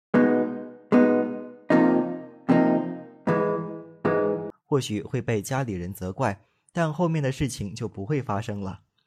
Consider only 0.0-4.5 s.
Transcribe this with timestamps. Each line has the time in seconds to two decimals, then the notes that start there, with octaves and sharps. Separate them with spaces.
0.14 B2 G#3 B3 D#4
0.92 B2 G#3 B3 D#4
1.70 F2 C3 F3 A#3 D#4
2.49 F2 C3 F3 A#3 D#4
3.27 G#2 E3 G#3
4.05 G#2 E3 G#3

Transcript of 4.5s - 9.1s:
或许会被家里人责怪，但后面的事情就不会发生了。